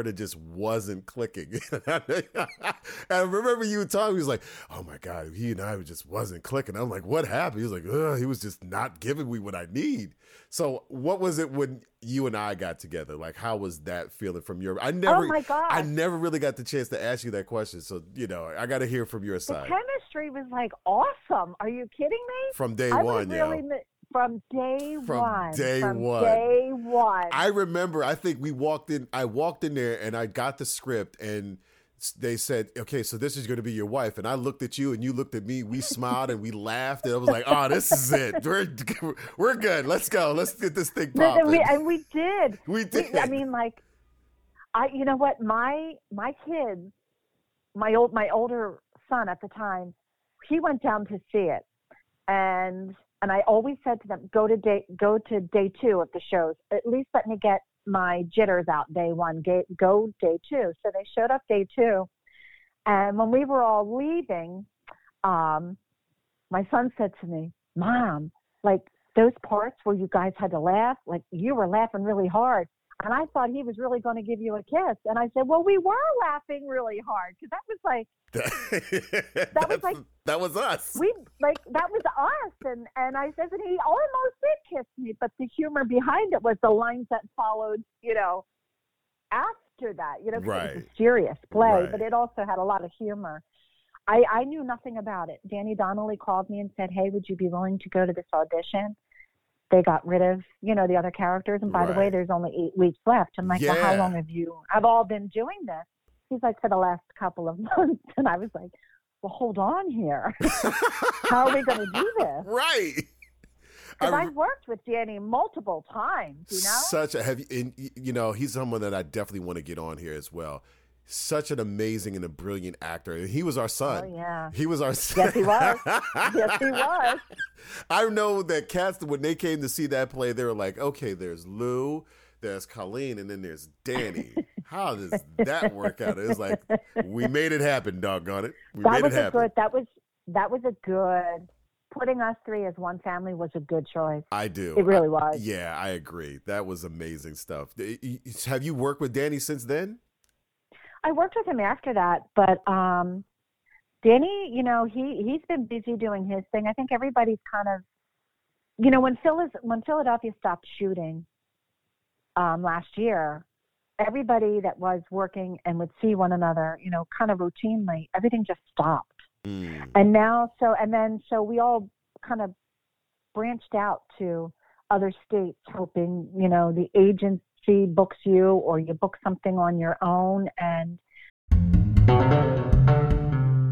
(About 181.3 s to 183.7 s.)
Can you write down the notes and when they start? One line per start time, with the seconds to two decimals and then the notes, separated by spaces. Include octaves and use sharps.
181.51 F2
181.73 G#2
181.97 G#2
182.08 B2
182.20 C3
182.31 D3
182.42 C3
182.57 B2
182.72 C3
182.87 D3
183.10 D3
183.32 C3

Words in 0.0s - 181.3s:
that just wasn't clicking. I remember you talking. He was like, "Oh my god, he and I just wasn't clicking." I'm like, "What happened?" He was like, Ugh, "He was just not giving me what I need." So, what was it when you and I got together? Like, how was that feeling from your? I oh never, oh my God. I never really got the chance to ask you that question. So, you know, I got to hear from your the side chemistry was like awesome. Are you kidding me? from day I one. was yeah. mi- from day From one. day from one. Day one. I remember. I think we walked in. I walked in there and I got the script and they said, "Okay, so this is going to be your wife." And I looked at you and you looked at me. We smiled and we laughed and I was like, "Oh, this is it. We're we're good. Let's go. Let's get this thing popping." we, and we did. We We- did. I mean, like, I, you know what? My my kids, my old my older son at the time, he went down to see it, and and I always said to them, go to day go to day two of the shows. At least let me get my jitters out day one. Go day two. So they showed up day two, and when we were all leaving, um, my son said to me, "Mom, like." Those parts where you guys had to laugh, like you were laughing really hard. And I thought he was really going to give you a kiss. And I said, well, we were laughing really hard because that was like, that was like- that was us. we like that was us. And and I said, and he almost did kiss me, but the humor behind it was the lines that followed, you know, after that. You know, 'cause it was a serious play, Right. but it also had a lot of humor. I, I knew nothing about it. Danny Donnelly called me and said, "Hey, would you be willing to go to this audition?" They got rid of, you know, the other characters, and by the way, there's only eight weeks left. I'm like, "Well, how long have you I've all been doing this?" He's like, "For the last couple of months," and I was like, "Well, hold on here. how are we going to do this?" right. Because I've worked with Danny multiple times, you know. Such a heavy, and, you know, he's someone that I definitely want to get on here as well. Such an amazing and a brilliant actor. He was our son. oh yeah. He was our son. Yes, he was. Yes, he was. I know that cats when they came to see that play, they were like, okay, there's Lou, there's Colleen, and then there's Danny. How does that work out? It's like we made it happen, doggone it. We that made was it a good. That was that was a good. Putting us three as one family was a good choice. I do. It really I- was. yeah, I agree. That was amazing stuff. Have you worked with Danny since then? I worked with him after that, but um, Danny, you know, he he's been busy doing his thing. I think everybody's kind of, you know, when Phil is when Philadelphia stopped shooting um, last year, everybody that was working and would see one another, you know, kind of routinely, everything just stopped. Mm. And now, so and then, so we all kind of branched out to other states, hoping you know the agency books you or you book something on your own. And